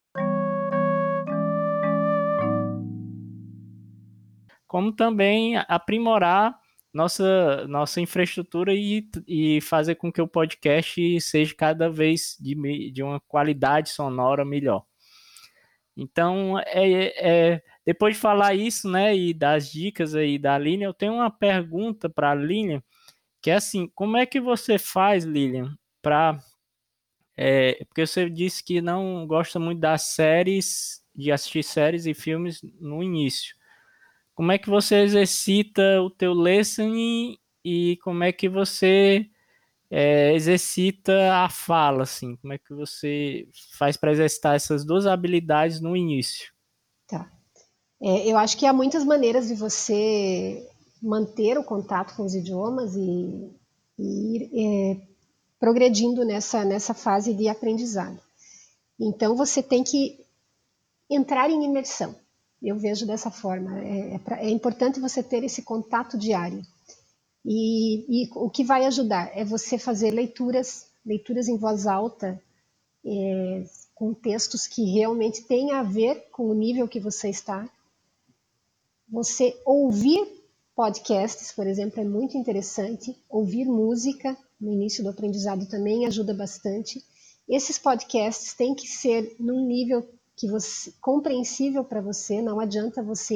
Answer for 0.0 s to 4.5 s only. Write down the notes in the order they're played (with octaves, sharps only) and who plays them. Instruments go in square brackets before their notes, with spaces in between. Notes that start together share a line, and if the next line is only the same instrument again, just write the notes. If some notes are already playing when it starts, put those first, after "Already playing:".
[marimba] E3 G3 B3 [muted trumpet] C#5
[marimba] E3 G3 B3 [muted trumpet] C#5
[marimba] E3 G#3 C#4 [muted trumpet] D5
[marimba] E3 G#3 C#4
A2 F#3 B3 D#4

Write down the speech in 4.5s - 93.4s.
como também aprimorar nossa, nossa infraestrutura e, e fazer com que o podcast seja cada vez de, de uma qualidade sonora melhor. Então, é, é, depois de falar isso, né, e das dicas aí da Lilian, eu tenho uma pergunta para a Lilian, que é assim, como é que você faz, Lilian, para... É, porque você disse que não gosta muito das séries, de assistir séries e filmes no início como é que você exercita o teu listening e como é que você é, exercita a fala, assim? Como é que você faz para exercitar essas duas habilidades no início? É, eu acho que há muitas maneiras de você manter o contato com os idiomas e, e ir é, progredindo nessa, nessa fase de aprendizado. Então, você tem que entrar em imersão. Eu vejo dessa forma. É, é, pra, é importante você ter esse contato diário. E, e, o que vai ajudar é você fazer leituras, leituras em voz alta, é, com textos que realmente têm a ver com o nível que você está. Você ouvir podcasts, por exemplo, é muito interessante. Ouvir música no início do aprendizado também ajuda bastante. Esses podcasts têm que ser num nível que você compreensível para você, não adianta você